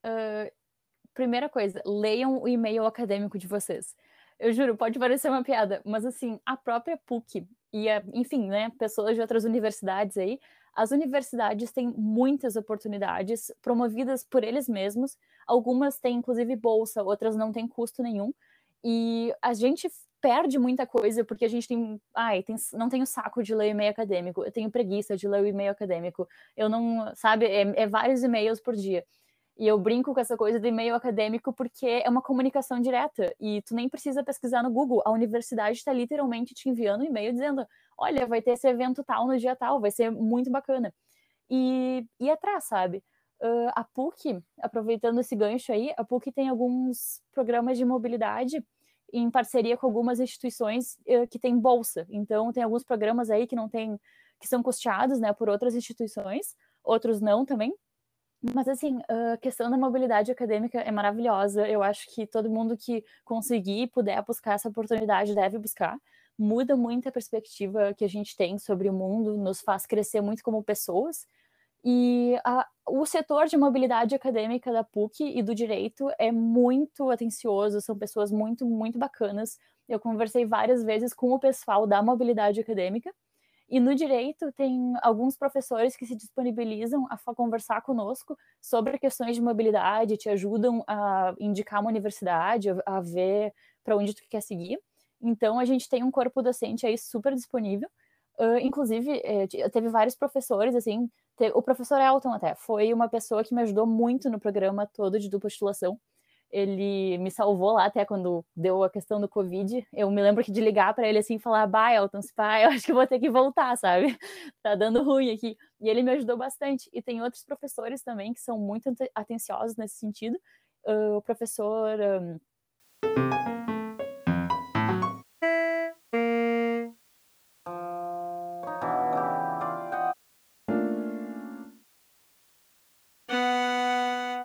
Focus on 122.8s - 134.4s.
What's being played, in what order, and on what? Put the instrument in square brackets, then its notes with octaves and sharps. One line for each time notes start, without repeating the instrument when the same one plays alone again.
[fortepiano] A4
C3
G#5
A#3
A3
C#5
F2
B5
A2
F#3
C#6
[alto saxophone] E4
A#3
[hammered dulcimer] F3
D#4 C#5
B2 E3 D4
C#3 E4 G4
F4 D5
D#5 F#5 G5
[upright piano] A3 A#3 C#4 D4 F4
[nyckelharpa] B3 F#5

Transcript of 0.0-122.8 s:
Uh, primeira coisa, leiam o e-mail acadêmico de vocês. Eu juro, pode parecer uma piada, mas assim, a própria PUC e, a, enfim, né, pessoas de outras universidades aí as universidades têm muitas oportunidades promovidas por eles mesmos. Algumas têm, inclusive, bolsa, outras não têm custo nenhum. E a gente perde muita coisa porque a gente tem, ai, tem, não tenho saco de ler e-mail acadêmico, eu tenho preguiça de ler o e-mail acadêmico. Eu não, sabe, é, é vários e-mails por dia. E eu brinco com essa coisa de e-mail acadêmico porque é uma comunicação direta e tu nem precisa pesquisar no Google. A universidade está literalmente te enviando um e-mail dizendo: olha, vai ter esse evento tal no dia tal, vai ser muito bacana. E ir atrás, sabe? Uh, a PUC, aproveitando esse gancho aí, a PUC tem alguns programas de mobilidade em parceria com algumas instituições uh, que têm bolsa. Então, tem alguns programas aí que não tem, que são custeados, né, por outras instituições, outros não também. Mas, assim, a questão da mobilidade acadêmica é maravilhosa. Eu acho que todo mundo que conseguir puder buscar essa oportunidade deve buscar. Muda muito a perspectiva que a gente tem sobre o mundo, nos faz crescer muito como pessoas. E a, o setor de mobilidade acadêmica da PUC e do direito é muito atencioso, são pessoas muito, muito bacanas. Eu conversei várias vezes com o pessoal da mobilidade acadêmica e no direito, tem alguns professores que se disponibilizam a conversar conosco sobre questões de mobilidade, te ajudam a indicar uma universidade, a ver para onde tu quer seguir. Então, a gente tem um corpo docente aí super disponível. Uh, inclusive, eh, teve vários professores, assim, o professor Elton até, foi uma pessoa que me ajudou muito no programa todo de dupla titulação ele me salvou lá até quando deu a questão do Covid. Eu me lembro que de ligar para ele assim e falar: Bah, Elton, pai, eu acho que vou ter que voltar, sabe? tá dando ruim aqui. E ele me ajudou bastante. E tem outros professores também que são muito atenciosos nesse sentido. Uh, o professor um,